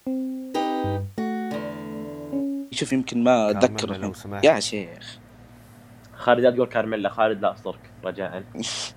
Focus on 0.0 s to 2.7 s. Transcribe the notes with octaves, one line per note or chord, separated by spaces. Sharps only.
C4
D#4 G4 B4
G2
A3 F#4
E2 D3
C#4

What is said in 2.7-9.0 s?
شوف يمكن ما أتذكر لو سمحت. يا شيخ. خالد لا تقول كارميلا خالد لا أصدرك رجاء.